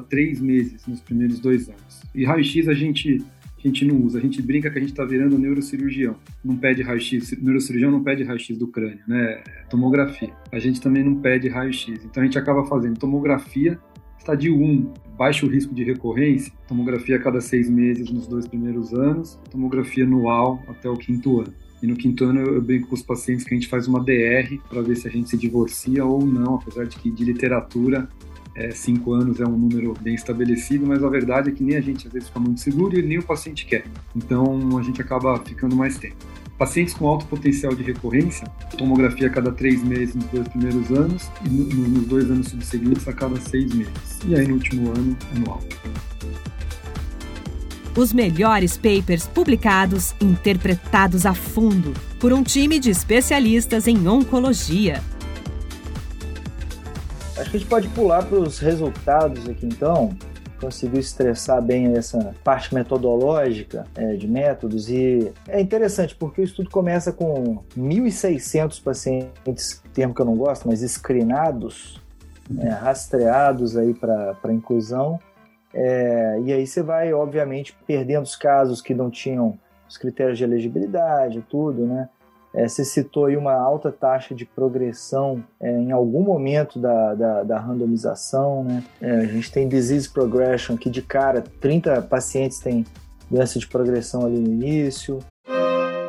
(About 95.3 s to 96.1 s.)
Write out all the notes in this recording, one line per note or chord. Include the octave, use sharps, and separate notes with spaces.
F3 C4 C5 D#5